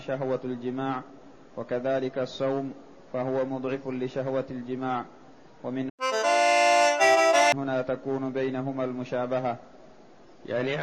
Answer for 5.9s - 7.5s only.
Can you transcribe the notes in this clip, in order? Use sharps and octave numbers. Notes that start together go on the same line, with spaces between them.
C4
A3
D4 F4
E4 G4
E4 G4
D4 F4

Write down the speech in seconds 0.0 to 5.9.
شهوة الجماع وكذلك الصوم فهو مضعف لشهوة الجماع ومن